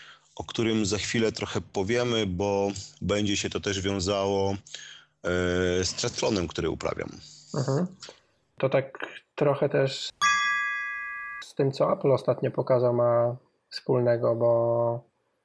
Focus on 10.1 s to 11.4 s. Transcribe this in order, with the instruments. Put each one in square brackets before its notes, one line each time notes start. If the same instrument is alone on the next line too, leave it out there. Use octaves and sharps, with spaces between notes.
[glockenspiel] D6 G#6 B6 C7 D#7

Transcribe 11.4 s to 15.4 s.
z tym, co Apple ostatnio pokazał, ma wspólnego, bo